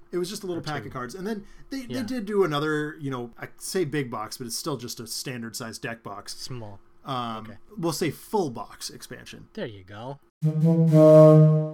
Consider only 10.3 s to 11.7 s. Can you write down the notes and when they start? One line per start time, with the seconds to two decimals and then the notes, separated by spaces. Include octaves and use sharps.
10.42 D#3
10.61 E3
10.89 D#3